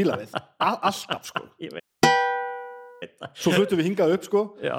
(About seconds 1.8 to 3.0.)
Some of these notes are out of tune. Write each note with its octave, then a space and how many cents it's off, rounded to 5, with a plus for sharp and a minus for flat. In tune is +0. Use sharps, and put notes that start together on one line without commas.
B4 -20 G5 +0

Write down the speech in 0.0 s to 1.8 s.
díla við. Alltaf sko.